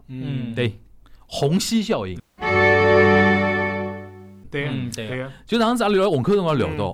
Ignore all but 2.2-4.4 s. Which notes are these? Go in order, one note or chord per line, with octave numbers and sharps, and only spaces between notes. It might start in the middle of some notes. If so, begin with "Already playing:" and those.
G2 F#4 A4 D5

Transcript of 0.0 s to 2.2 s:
嗯，对，虹吸效应。